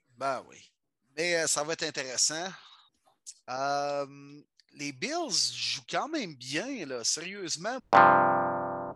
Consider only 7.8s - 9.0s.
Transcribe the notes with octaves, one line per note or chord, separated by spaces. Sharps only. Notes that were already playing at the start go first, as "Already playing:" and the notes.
G2 C3 F3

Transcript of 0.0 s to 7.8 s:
Ben oui. Mais euh, ça va être intéressant. Euh, les Bills jouent quand même bien, là. sérieusement.